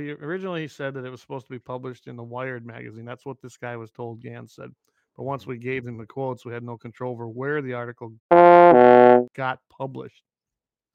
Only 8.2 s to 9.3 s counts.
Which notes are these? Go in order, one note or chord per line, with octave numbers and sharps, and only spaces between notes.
F3
B2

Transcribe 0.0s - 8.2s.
He originally he said that it was supposed to be published in the Wired magazine. That's what this guy was told. Ganz said, but once we gave him the quotes, we had no control over where the article